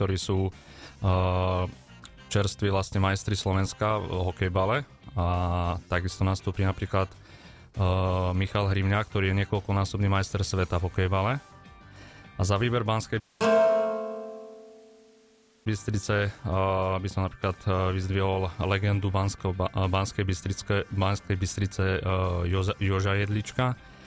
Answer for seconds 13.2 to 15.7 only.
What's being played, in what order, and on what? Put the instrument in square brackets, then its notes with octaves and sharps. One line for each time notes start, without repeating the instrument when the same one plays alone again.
[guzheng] A3 A#3 C4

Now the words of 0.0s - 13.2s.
ktorí sú čerství vlastne majstri Slovenska v hokejbale a takisto nastúpi napríklad uh, Michal Hrimňa, ktorý je niekoľkonásobný majster sveta v hokejbale. A za výber Banskej